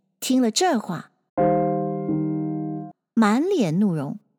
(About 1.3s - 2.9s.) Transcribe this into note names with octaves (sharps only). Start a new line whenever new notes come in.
D#3 G3 D#4 C5 F5
D#3 G3 D#4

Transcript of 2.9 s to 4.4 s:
满脸怒容，